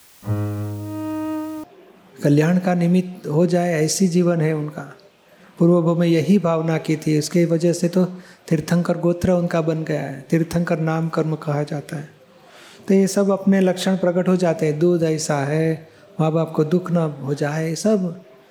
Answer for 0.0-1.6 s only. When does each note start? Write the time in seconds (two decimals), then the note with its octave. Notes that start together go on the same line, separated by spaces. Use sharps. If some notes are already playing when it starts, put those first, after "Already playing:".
0.24 G#2
0.81 D#4